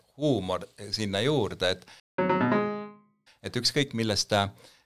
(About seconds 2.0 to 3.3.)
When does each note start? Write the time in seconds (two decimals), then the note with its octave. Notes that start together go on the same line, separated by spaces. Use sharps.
2.18 F#3
2.29 F#3
2.40 B2
2.52 G#3